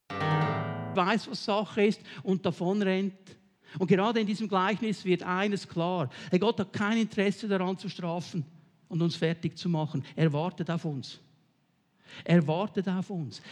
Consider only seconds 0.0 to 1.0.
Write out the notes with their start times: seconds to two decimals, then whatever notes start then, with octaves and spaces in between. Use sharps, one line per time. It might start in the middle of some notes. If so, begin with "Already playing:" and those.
0.10 G2
0.20 D#3
0.31 E2
0.41 A2